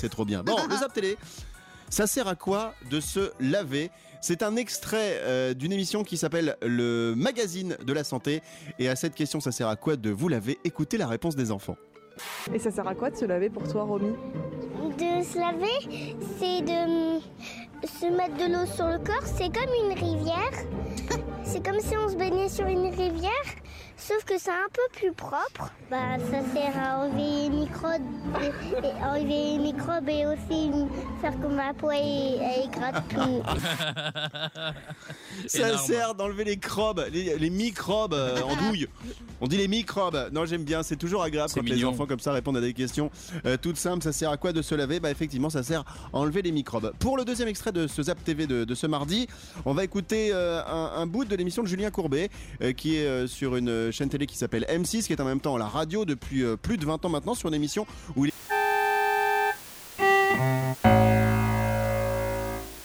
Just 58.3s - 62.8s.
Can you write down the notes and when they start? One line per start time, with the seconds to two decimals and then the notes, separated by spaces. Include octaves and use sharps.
58.50 G#4 G5 A5
60.01 G4
60.38 C3
60.84 A1 F#5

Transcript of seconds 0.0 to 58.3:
c'est trop bien. Bon, le Zap Télé. Ça sert à quoi de se laver? C'est un extrait euh, d'une émission qui s'appelle le magazine de la santé. Et à cette question, ça sert à quoi de vous laver? Écoutez la réponse des enfants. Et ça sert à quoi de se laver pour toi, Romy? De se laver, c'est de se mettre de l'eau sur le corps. C'est comme une rivière. C'est comme si on se baignait sur une rivière. Sauf que c'est un peu plus propre. Bah, ça sert à enlever les microbes et, et enlever les microbes et aussi faire que ma peau elle, elle gratte plus. Ça Énorme. sert d'enlever les crobes, les, les microbes euh, en douille. On dit les microbes. Non, j'aime bien. C'est toujours agréable quand les enfants comme ça répondent à des questions euh, toutes simples. Ça sert à quoi de se laver? Bah effectivement, ça sert à enlever les microbes. Pour le deuxième extrait de ce Zap TV de, de ce mardi, on va écouter euh, un, un bout de l'émission de Julien Courbet, euh, qui est euh, sur une chaîne télé qui s'appelle M6, qui est en même temps la radio depuis euh, plus de 20 ans maintenant, sur une émission où il